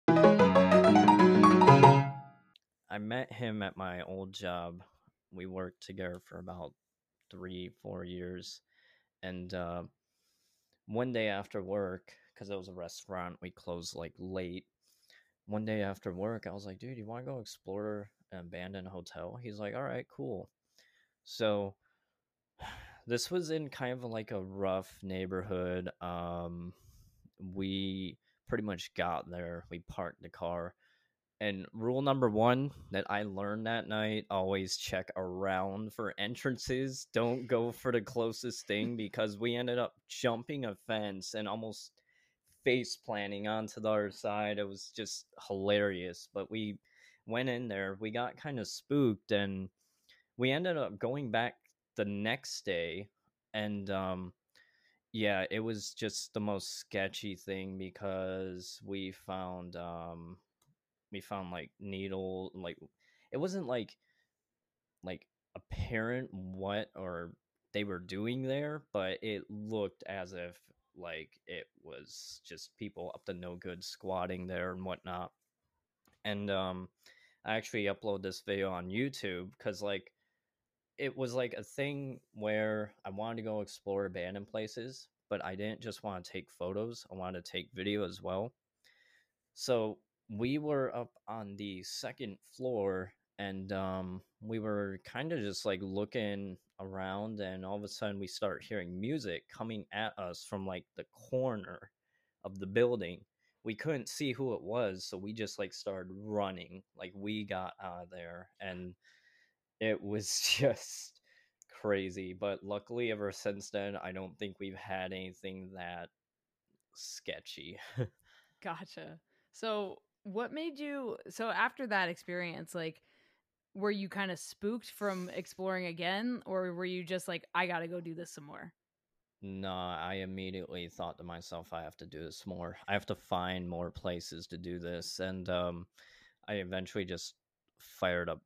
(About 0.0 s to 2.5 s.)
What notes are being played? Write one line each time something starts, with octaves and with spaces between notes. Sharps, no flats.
E3
D#5
G#3 C#5
F#2 B4
F#2 C#5
F#3 D#5
E5
G#2
F#5
G#2 A#5
F#3 B5
G#2
C#6
F#3
A#5
C#3 B5
C#3 A#5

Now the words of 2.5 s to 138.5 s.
I met him at my old job. We worked together for about 3 4 years and uh one day after work cuz it was a restaurant, we closed like late. One day after work, I was like, "Dude, you want to go explore an abandoned hotel?" He's like, "All right, cool." So this was in kind of like a rough neighborhood. Um, we pretty much got there. We parked the car. And rule number one that I learned that night always check around for entrances. Don't go for the closest thing because we ended up jumping a fence and almost face planting onto the other side. It was just hilarious. But we went in there, we got kind of spooked, and we ended up going back the next day and um yeah it was just the most sketchy thing because we found um we found like needle like it wasn't like like apparent what or they were doing there but it looked as if like it was just people up to no good squatting there and whatnot and um i actually upload this video on youtube because like it was like a thing where I wanted to go explore abandoned places, but I didn't just want to take photos. I wanted to take video as well. So we were up on the second floor and um, we were kind of just like looking around and all of a sudden we start hearing music coming at us from like the corner of the building we couldn't see who it was so we just like started running like we got out of there and it was just crazy. But luckily, ever since then, I don't think we've had anything that sketchy. Gotcha. So, what made you so after that experience, like were you kind of spooked from exploring again or were you just like I got to go do this some more? nah, I immediately thought to myself, I have to do this more. I have to find more places to do this. And um, I eventually just fired up